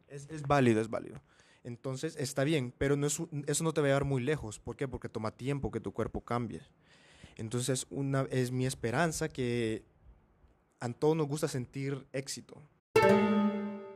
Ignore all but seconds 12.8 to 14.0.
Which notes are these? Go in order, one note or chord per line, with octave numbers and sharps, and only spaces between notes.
A4
G3
G#3